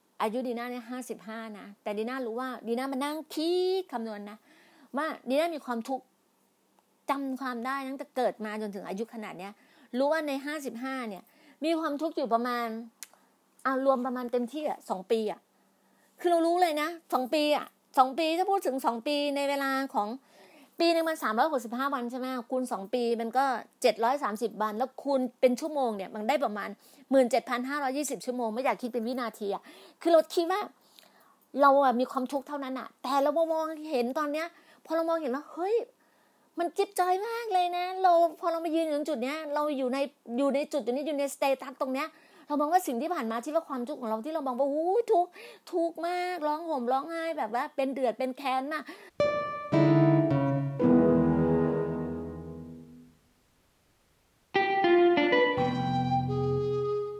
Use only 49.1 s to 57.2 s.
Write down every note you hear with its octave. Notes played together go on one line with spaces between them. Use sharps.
D5
D3 G#3 D#4 E4
C#3
E2 D#3 G#3 B3 E4 B4
G4
F4
D4
B4
F1 B3 G5
G#4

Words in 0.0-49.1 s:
อายุดีน่าเนี่ยห้าสิบห้านะแต่ดีน่ารู้ว่าดีน่ามานั่งคิดคำนวณนะว่าดีน่ามีความทุกข์จำความได้ตั้งแต่เกิดมาจนถึงอายุขนาดเนี้ยรู้ว่าในห้าสิบห้าเนี่ยมีความทุกข์อยู่ประมาณอารวมประมาณเต็มที่อะสองปีอะคือเรารู้เลยนะสองปีอะสองปีถ้าพูดถึงสองปีในเวลาของปีหนึ่งมันสามร้อยหกสิบห้าวันใช่ไหมคูณสองปีมันก็เจ็ดร้อยสามสิบวัน แล้วคูณเป็นชั่วโมงเนี่ย มันได้ประมาณหมื่นเจ็ดพันห้าร้อยี่สิบชั่วโมง ไม่อยากคิดเป็นวินาทีอะคือเราคิดว่าเราอะมีความทุกข์เท่านั้นอะ แต่เรามองเห็นตอนเนี้ยพอเรามองเห็นว่าเฮ้ยมันจิ๊บจอยมากเลยนะ เราพอเรามายืนอยู่จุดเนี้ย เราอยู่ในอยู่ในจุดตรงนี้อยู่ในสเตตัสตรงเนี้ยเรามองว่าสิ่งที่ผ่านมาที่ว่าความทุกข์ของเราที่เรามองว่าอู้ทุกทุกมากร้องห่มร้องไห้แบบว่าเป็นเดือดเป็นแค้นมาก